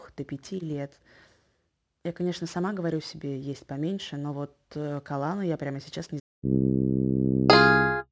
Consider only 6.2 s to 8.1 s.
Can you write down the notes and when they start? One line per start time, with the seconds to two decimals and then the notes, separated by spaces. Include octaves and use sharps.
6.44 C2
7.50 F4 G#4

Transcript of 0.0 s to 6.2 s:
до 5 лет. Я, конечно, сама говорю себе есть поменьше, но вот э, калану я прямо сейчас не